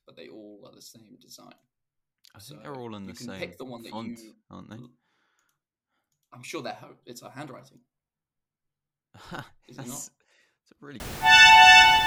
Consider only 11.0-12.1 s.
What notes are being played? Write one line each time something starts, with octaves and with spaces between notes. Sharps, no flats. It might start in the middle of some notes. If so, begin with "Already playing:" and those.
F#5 A5
F#5 A5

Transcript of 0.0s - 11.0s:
but they all are the same design. I think So they're all in the same pick the one that font, you- aren't they? I'm sure they're it's her handwriting. Is it not? that's a really